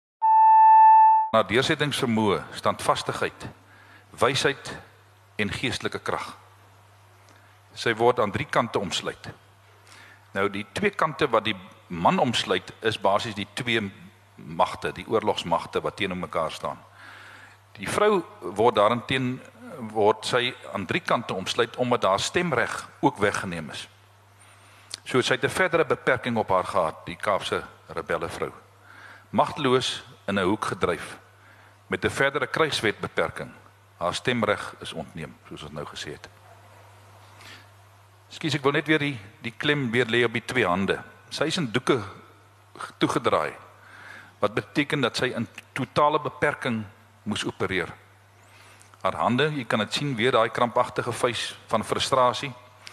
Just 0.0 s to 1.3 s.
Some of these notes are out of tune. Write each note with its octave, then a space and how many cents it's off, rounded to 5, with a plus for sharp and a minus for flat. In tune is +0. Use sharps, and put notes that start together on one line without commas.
A5 +0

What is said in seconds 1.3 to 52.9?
haar deursettingsvermoë, standvastigheid, wysheid en geestelike krag. Sy word aan drie kante omsluit. Nou die twee kante wat die man omsluit is basies die twee magte, die oorlogsmagte wat teenoor mekaar staan. Die vrou word daarenteen word sy aan drie kante omsluit omdat haar stemreg ook weggeneem is. So sy het 'n verdere beperking op haar gehad, die Kaapse rebelle vrou. Magteloos in 'n hoek gedryf met 'n verdere krygswet beperking. Haar stemreg is ontneem, soos ons nou gesê het. Skus ek wil net weer die die klem weer lê op die twee hande. Sy is in doeke toegedraai. Wat beteken dat sy in totale beperking moes opereer. Haar hande, jy kan dit sien weer daai krampagtige vuis van frustrasie